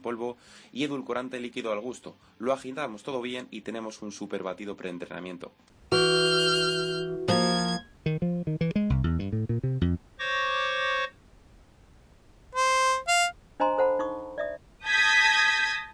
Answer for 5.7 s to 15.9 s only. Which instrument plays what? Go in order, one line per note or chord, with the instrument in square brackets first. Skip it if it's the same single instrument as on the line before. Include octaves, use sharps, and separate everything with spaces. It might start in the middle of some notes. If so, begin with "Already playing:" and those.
[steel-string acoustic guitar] E3 [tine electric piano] F#4 [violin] F6 G6
[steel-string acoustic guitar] F3 A#3 [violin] G#6
[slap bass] D#3
F3
D#3
E3
G#3
C2
E2
G2
A2
A#2
C3
F2
[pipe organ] C5 C#5 C#6 D6 A#6
[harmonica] C5
F5
[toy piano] D4 C5 D#5 G#5 A#5 C6
A4 C5 F#5 A5 B5
D#4 C#6 D#6
D5 E5 D#6
[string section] A5 D#6 G6 G#6 A#6 B6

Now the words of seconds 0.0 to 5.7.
polvo y edulcorante líquido al gusto. Lo agitamos todo bien y tenemos un super batido preentrenamiento.